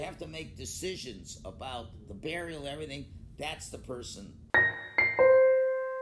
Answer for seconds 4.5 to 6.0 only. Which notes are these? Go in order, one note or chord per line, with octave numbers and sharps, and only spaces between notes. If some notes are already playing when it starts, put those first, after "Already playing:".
A#6
C7
C5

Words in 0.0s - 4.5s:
have to make decisions about the burial and everything, that's the person